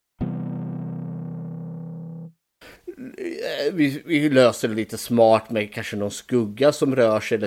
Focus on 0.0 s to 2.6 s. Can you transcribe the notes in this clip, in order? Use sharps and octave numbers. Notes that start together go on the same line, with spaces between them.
C3 E3 G3 B3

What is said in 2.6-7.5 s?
eh, vi, vi, löser det lite smart med kanske någon skugga som rör sig eller